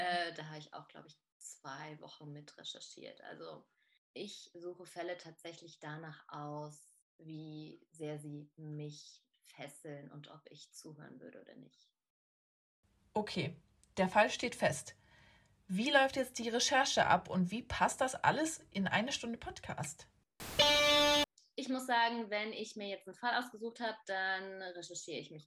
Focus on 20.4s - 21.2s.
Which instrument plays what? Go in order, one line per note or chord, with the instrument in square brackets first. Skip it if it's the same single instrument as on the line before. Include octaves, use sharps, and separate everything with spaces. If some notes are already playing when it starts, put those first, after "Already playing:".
[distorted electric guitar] D5 A5